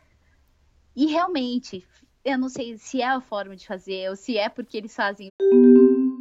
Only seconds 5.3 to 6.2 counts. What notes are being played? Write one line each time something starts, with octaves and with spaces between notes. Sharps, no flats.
G4
B3
G4
C4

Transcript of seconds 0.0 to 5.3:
E realmente, eu não sei se é a forma de fazer ou se é porque eles fazem